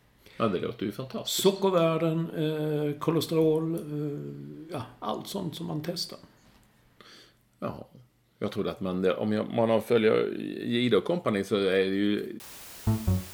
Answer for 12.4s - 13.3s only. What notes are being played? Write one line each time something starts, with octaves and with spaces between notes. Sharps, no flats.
A2
F#2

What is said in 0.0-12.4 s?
Ja, det låter ju fantastiskt. Sockervärden, eh, kolesterol, eh, ja, allt sånt som man testar. Ja. Jag trodde att man, om jag, man följer Gide och kompani så är det ju,